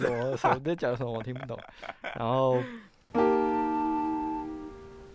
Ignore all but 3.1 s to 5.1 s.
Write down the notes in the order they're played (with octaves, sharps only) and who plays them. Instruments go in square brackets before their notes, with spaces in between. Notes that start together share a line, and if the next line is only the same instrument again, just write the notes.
[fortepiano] A#3 G4 [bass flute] D#4 [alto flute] A5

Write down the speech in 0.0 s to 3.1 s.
我什么在讲什么？我听不懂。然后，